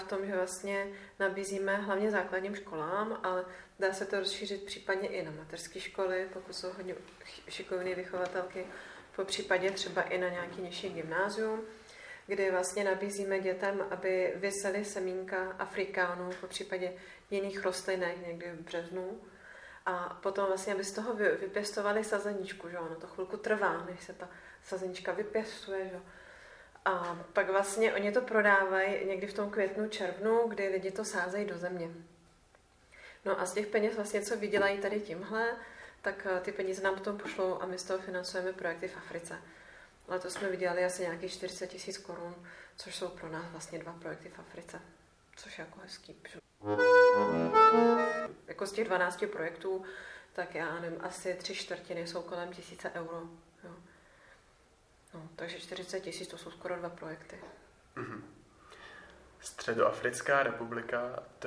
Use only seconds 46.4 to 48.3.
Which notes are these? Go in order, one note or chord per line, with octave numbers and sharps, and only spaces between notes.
G#2
B4
G#2
E2
A4
A#3
D#5